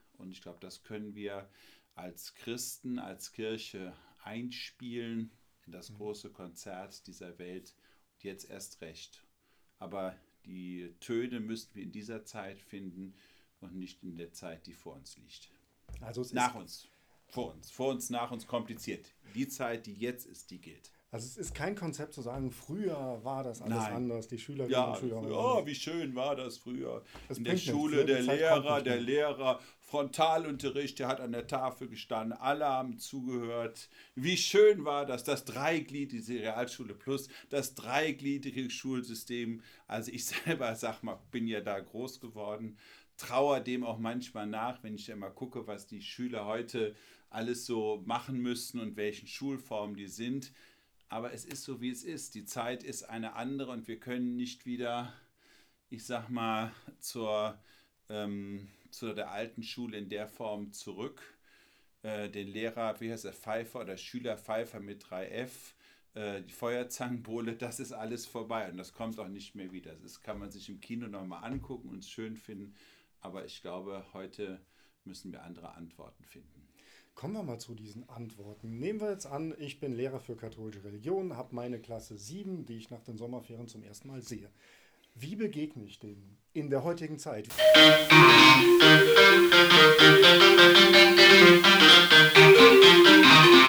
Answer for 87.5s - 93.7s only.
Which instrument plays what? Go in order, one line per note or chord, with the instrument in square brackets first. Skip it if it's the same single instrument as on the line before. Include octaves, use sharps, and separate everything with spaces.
[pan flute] D#5
[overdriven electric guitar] D#3 [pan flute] D#5
[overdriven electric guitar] D#3 [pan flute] F4
[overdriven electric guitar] C3
A#2
[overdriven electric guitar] C3 [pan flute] D#4
[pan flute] F4
[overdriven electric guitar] D#3 [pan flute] G4
[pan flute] A#4
[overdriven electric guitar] G3
[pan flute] F4
[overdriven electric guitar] F3 [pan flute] F4
[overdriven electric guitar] F3
[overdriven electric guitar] D#3 [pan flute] A#4
[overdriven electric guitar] D#3 [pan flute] G4
[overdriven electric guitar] F3 [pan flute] F4
[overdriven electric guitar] G3
F3
G3
G3
G3
G3
F3
G3
D#3
F3
D#3
[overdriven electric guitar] D#3 [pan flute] G4
[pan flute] A#4
[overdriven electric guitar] C3
[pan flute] G4
[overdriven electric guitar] F3
[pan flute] F4
[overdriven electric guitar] G3 [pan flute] D#4
[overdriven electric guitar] C3
D#3
[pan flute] F4
[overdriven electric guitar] C3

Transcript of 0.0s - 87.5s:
Und ich glaube, das können wir als Christen, als Kirche einspielen in das große Konzert dieser Welt. Und jetzt erst recht. Aber die Töne müssen wir in dieser Zeit finden und nicht in der Zeit, die vor uns liegt. Also Nach uns. Vor uns. Vor uns, nach uns kompliziert. Die Zeit, die jetzt ist, die gilt. Also es ist kein Konzept zu sagen, früher war das alles Nein. anders, die Schülerinnen Ja, und Schüler. früher, oh, wie schön war das früher. Das In der Schule, der Zeit Lehrer, der. Lehrer, Frontalunterricht, der hat an der Tafel gestanden, alle haben zugehört. Wie schön war das, das dreigliedrige Realschule Plus, das dreigliedrige Schulsystem. Also ich selber, sag mal, bin ja da groß geworden, trauer dem auch manchmal nach, wenn ich immer gucke, was die Schüler heute alles so machen müssen und welchen Schulformen die sind. Aber es ist so, wie es ist. Die Zeit ist eine andere und wir können nicht wieder ich sag mal, zur, ähm, zu der alten Schule in der Form zurück. Äh, den Lehrer, wie heißt er, Pfeiffer oder Schüler Pfeiffer mit 3F, äh, die Feuerzangenbowle, das ist alles vorbei und das kommt auch nicht mehr wieder. Das kann man sich im Kino nochmal angucken und schön finden, aber ich glaube, heute müssen wir andere Antworten finden. Kommen wir mal zu diesen Antworten. Nehmen wir jetzt an, ich bin Lehrer für katholische Religion, habe meine Klasse 7, die ich nach den Sommerferien zum ersten Mal sehe. Wie begegne ich denen in der heutigen Zeit?